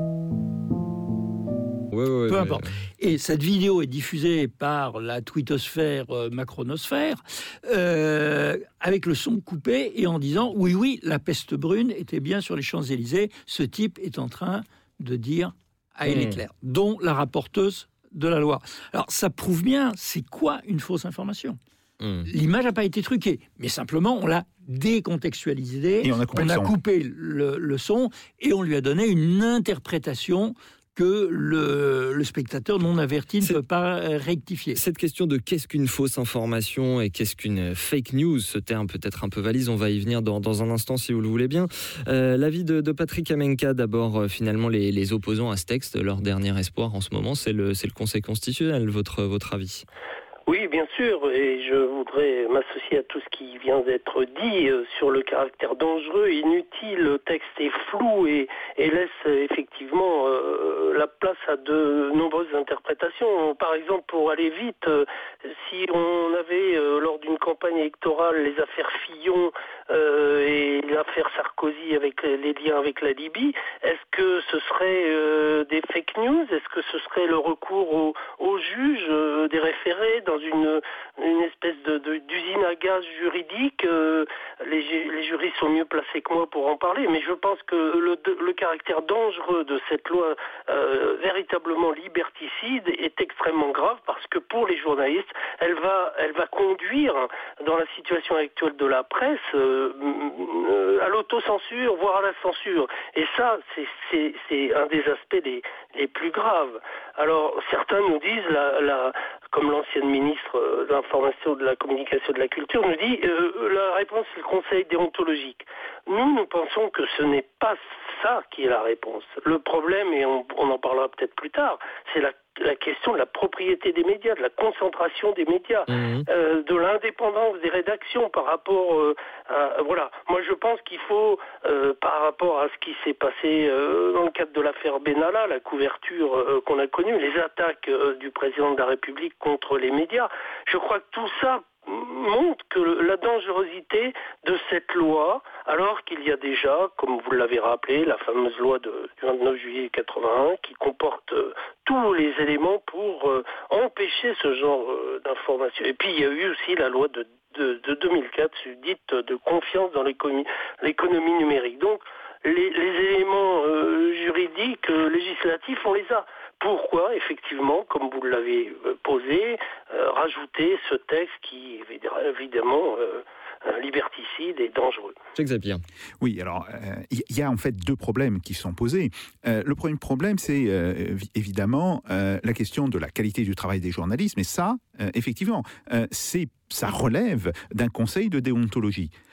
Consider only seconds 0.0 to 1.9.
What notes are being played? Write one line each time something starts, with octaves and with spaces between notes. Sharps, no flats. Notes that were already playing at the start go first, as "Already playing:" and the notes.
Already playing: E3 D#5
A2
F3
A2
B2 D5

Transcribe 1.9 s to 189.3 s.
Ouais, ouais, Peu importe. Et cette vidéo est diffusée par la twittosphère euh, macronosphère, euh, avec le son coupé et en disant oui, oui, la peste brune était bien sur les Champs-Élysées. Ce type est en train de dire à Hmm. Hitler, dont la rapporteuse de la loi. Alors ça prouve bien, c'est quoi une fausse information? Hum. L'image n'a pas été truquée, mais simplement on l'a décontextualisée, Et on a coupé le son. coupé le- le son et on lui a donné une interprétation que le, le spectateur non averti ne peut pas euh, rectifier. Cette question de qu'est-ce qu'une fausse information et qu'est-ce qu'une fake news, ce terme peut-être un peu valise, on va y venir dans, dans un instant si vous le voulez bien. Euh, L'avis de, de Patrick Amenka, d'abord, euh, finalement, les, les opposants à ce texte, leur dernier espoir en ce moment, c'est le, Conseil constitutionnel, votre, votre avis? Oui, bien sûr, et je voudrais m'associer à tout ce qui vient d'être dit euh, sur le caractère dangereux, inutile. Le texte est flou et, laisse euh, effectivement euh, la place à de nombreuses interprétations. Par exemple, pour aller vite, si on avait lors d'une campagne électorale les affaires Fillon et l'affaire Sarkozy avec les liens avec la Libye, est-ce que ce serait des fake news? Est-ce que ce serait le recours au, au juge euh, des référés une, une espèce de, d'usine à gaz juridique euh, les, les juristes sont mieux placés que moi pour en parler, mais je pense que le, le caractère dangereux de cette loi euh, véritablement liberticide est extrêmement grave parce que pour les journalistes, elle va, elle va conduire dans la situation actuelle de la presse euh, à l'autocensure, voire à la censure. Et ça, c'est, un des aspects les, les plus graves. Alors, certains nous disent, comme l'ancienne ministre euh, de l'information, de la communication, de la culture nous dit, euh, la réponse c'est le conseil déontologique. Nous, nous pensons que ce n'est pas ça qui est la réponse. Le problème, et on en parlera peut-être plus tard, c'est la la question de la propriété des médias, de la concentration des médias, Mhm. euh, de l'indépendance des rédactions par rapport euh, à voilà. Moi, je pense qu'il faut, euh, par rapport à ce qui s'est passé euh, dans le cadre de l'affaire Benalla, la couverture euh, qu'on a connue, les attaques euh, du président de la République contre les médias, je crois que tout ça montre que la dangerosité de cette loi, alors qu'il y a déjà, comme vous l'avez rappelé, la fameuse loi de, du 29 juillet 81 qui comporte euh, tous les éléments pour euh, empêcher ce genre euh, d'information. Et puis il y a eu aussi la loi de, de, de 2004 dite de confiance dans l'économie l'économie numérique. Donc les, les éléments euh, juridiques, euh, législatifs, on les a. Pourquoi, effectivement, comme vous l'avez euh, posé, euh, rajouter ce texte qui évidemment euh, liberticide et dangereux Jacques Zapier. Oui, alors euh, il y, y a en fait deux problèmes qui sont posés. Euh, le premier problème, c'est euh, évi- évidemment euh, la question de la qualité du travail des journalistes, mais ça, euh, effectivement, euh, c'est ça relève d'un conseil de déontologie.